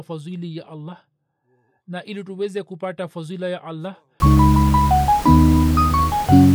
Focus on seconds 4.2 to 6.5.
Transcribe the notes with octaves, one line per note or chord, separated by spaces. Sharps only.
C#2 C#3 G#3 D#4 C#6
B5
B5
B5
F#5
G#5
D#2 D#3 B3 D#4 B5
D#6
C#6
G#5
F#2 C#3 F#3 C#4 F#5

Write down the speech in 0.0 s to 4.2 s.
fadhili ya allah. Na ili tuweze kupata fadhila ya allah